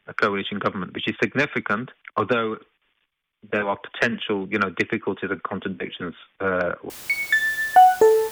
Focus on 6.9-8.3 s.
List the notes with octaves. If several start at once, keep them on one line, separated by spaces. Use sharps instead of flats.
C#7
A6
F#5
A4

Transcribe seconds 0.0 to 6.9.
a coalition government, which is significant, although there are potential, you know, difficulties and contradictions uh,